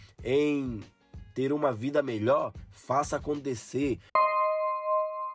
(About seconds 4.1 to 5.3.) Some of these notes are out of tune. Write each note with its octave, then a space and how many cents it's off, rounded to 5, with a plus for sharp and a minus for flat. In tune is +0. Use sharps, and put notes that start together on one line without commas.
D#5 +0 C6 +0